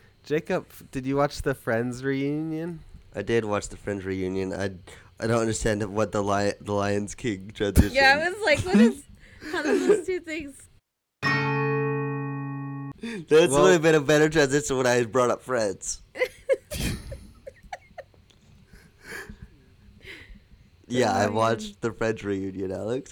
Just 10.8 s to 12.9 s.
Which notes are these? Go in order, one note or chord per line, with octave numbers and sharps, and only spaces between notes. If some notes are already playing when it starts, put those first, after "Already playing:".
C#3 A3 A4 C#6 A#6 D#7